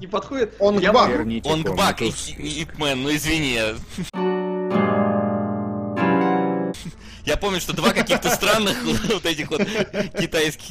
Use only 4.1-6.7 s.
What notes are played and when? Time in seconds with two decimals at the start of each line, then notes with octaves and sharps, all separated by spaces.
4.13 F#3 D4 F#4
4.70 G2 A#2 F3 G3 G#3
5.96 C3 E3 F#3 C#4 E4 F4
6.21 F#5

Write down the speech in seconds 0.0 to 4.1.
не подходит. Он Я к Баку. могу- Он Бак и Ипмен, ну извини.